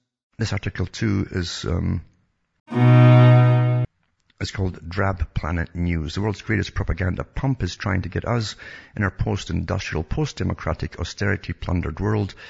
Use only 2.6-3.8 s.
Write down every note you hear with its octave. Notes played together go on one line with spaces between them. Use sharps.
B2 D#4